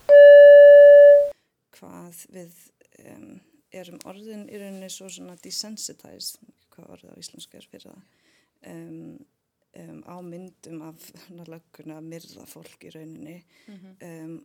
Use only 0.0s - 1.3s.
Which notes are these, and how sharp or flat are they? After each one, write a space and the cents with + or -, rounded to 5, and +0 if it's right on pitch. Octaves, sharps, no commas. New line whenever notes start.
D5 -35